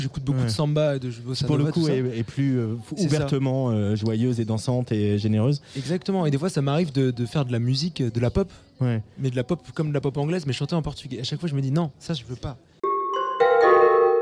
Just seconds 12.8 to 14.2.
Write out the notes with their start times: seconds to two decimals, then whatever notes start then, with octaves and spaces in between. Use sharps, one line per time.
12.84 G4
13.14 C5 C6
13.40 A#4 B4 E5 F5 G5 G#5
13.61 F#4 G4 A4 D#5 E5 G5
13.81 A#4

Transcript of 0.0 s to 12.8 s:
J'écoute beaucoup Ouais. de samba et de Pour le coup, est, est plus euh, ouvertement euh, joyeuse et dansante et généreuse. Exactement. Et des fois, ça m'arrive de, de faire de la musique, de la pop, Ouais. mais de la pop comme de la pop anglaise, mais chanter en portugais. À chaque fois, je me dis non, ça je veux pas.